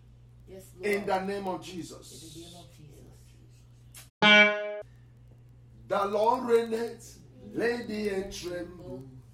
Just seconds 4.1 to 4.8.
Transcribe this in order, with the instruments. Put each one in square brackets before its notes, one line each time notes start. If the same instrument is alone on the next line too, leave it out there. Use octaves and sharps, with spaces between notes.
[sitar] G#3